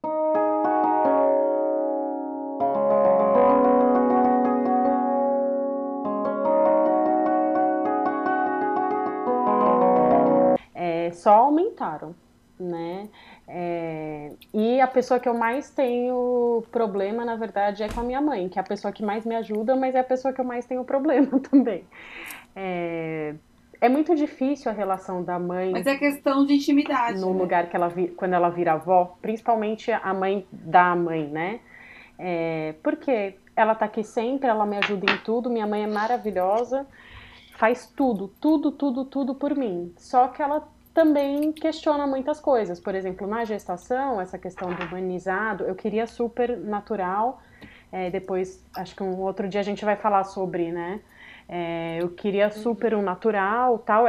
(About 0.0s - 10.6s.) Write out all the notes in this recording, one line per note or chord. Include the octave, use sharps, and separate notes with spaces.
D#4
G#4
F#4
D#4
C#4
C#3
G#3
G#3
F#3
G#3
B3
C#4
F#4
G#4
F#4
F#4
F#4
G#4
F#4
C#4
G#3
C#4
D#4
F#4
F#4
F#4
F#4
F#4
G#4
F#4
F#4
F#4
G#4
F#4
G#4
F#4
B3
G#3
G#3
F#3
F#3
D#3
C#3
D#3